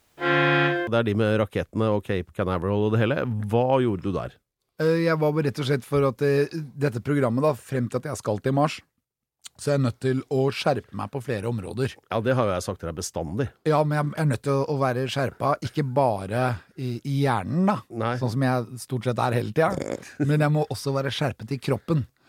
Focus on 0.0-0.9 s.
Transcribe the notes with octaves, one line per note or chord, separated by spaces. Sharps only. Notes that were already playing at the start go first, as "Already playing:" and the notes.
D3 C#4 F4 C5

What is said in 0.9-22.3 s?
Det er de med rakettene og Cape Canaveral og det hele. Hva gjorde du der? Eh, Jeg var bare rett og slett for at eh, dette programmet, da, frem til at jeg skal til Mars, så er jeg nødt til å skjerpe meg på flere områder. Ja, det har jo jeg sagt til deg bestandig. Ja, men jeg er nødt til å være skjerpa, ikke bare i, i hjernen, da, Nei. sånn som jeg stort sett er hele tida, men jeg må også være skjerpet i kroppen.